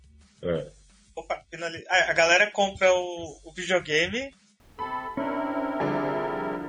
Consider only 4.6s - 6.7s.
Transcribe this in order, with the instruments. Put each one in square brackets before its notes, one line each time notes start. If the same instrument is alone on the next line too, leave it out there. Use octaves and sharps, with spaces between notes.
[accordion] C3 A4 [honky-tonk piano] B5
[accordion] C3 E4 A#4 [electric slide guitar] C#4 D4
[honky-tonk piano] D3 F3 G3 [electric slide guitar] G#4 D5 G#5